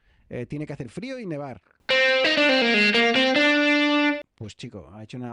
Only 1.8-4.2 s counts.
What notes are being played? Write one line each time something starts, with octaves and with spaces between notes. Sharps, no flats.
C4
D#4
D4
C4
A#3
G#3
A#3
C4
D4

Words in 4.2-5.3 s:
Pues chico, ha hecho una.